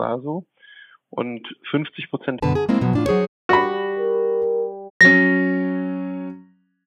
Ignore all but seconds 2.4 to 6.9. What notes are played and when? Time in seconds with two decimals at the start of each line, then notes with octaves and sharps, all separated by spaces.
2.42 F#2 B2 D3 B4 A5
2.55 G#4
2.69 G#3 A#3 C4 E4
2.81 B2 F3 F#3
2.93 A2 D4 F4
3.06 F#3 G#4 C5 C#5
3.49 G3 F#4 B5
3.99 A#4
5.01 F#3 C#4 A#6